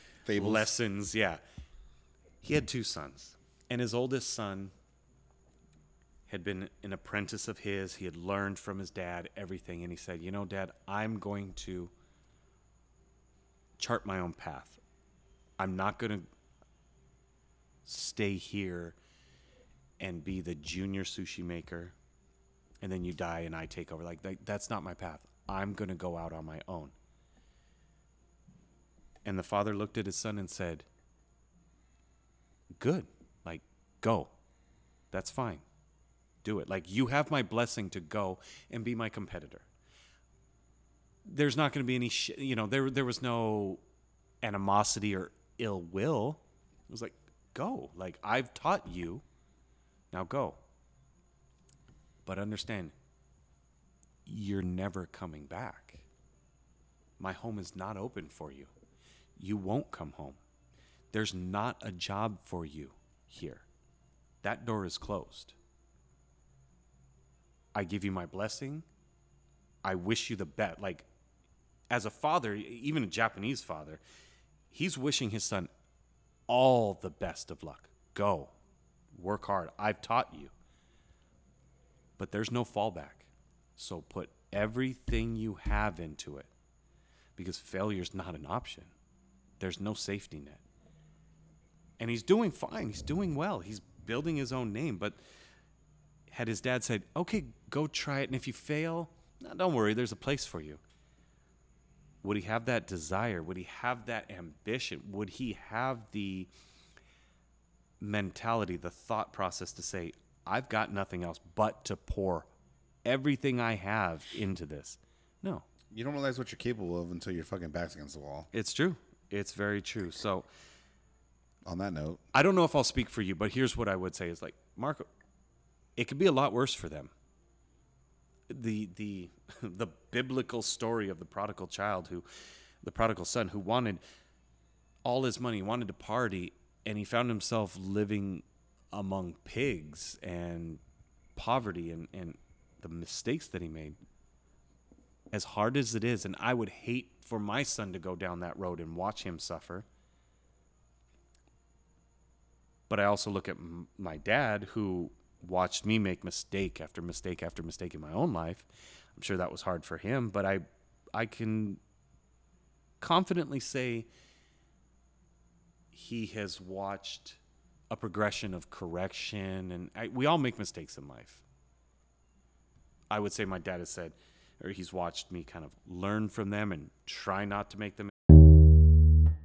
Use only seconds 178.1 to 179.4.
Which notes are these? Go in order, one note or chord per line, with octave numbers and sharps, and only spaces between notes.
D#2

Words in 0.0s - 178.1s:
Fables? lessons. Yeah. He had two sons. And his oldest son had been an apprentice of his. He had learned from his dad everything. And he said, You know, Dad, I'm going to chart my own path. I'm not going to stay here and be the junior sushi maker and then you die and I take over. Like, that, that's not my path. I'm going to go out on my own. And the father looked at his son and said, Good. Like, go. That's fine. Do it. Like, you have my blessing to go and be my competitor there's not going to be any sh- you know there there was no animosity or ill will it was like go. Like i've taught you. Now go. But understand you're never coming back. My home is not open for you. You won't come home. There's not a job for you here. That door is closed. I give you my blessing. I wish you the best. Like, as a father, even a Japanese father, he's wishing his son all the best of luck. Go, work hard. I've taught you. But there's no fallback. So put everything you have into it because failure's not an option. There's no safety net. And he's doing fine. He's doing well. He's building his own name. But had his dad said, okay, go try it. And if you fail, no, don't worry, there's a place for you. Would he have that desire? Would he have that ambition? Would he have the mentality, the thought process to say, I've got nothing else but to pour everything I have into this? No. You don't realize what you're capable of until your fucking back's against the wall. It's true. It's very true. So On that note, I don't know if I'll speak for you, but here's what I would say is like, Marco, it could be a lot worse for them. The the the biblical story of the prodigal child who the prodigal son who wanted all his money, wanted to party, and he found himself living among pigs and poverty and, and the mistakes that he made. As hard as it is, and I would hate for my son to go down that road and watch him suffer but I also look at my dad who watched me make mistake after mistake after mistake in my own life. I'm sure that was hard for him, but I I can confidently say he has watched a progression of correction and I, we all make mistakes in life. I would say my dad has said or he's watched me kind of learn from them and try not to make them